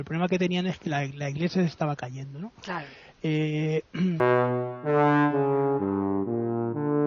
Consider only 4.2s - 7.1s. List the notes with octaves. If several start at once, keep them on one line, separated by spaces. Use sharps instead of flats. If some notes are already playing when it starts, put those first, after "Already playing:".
Already playing: B2
D3
C#3
G2
A#2
D3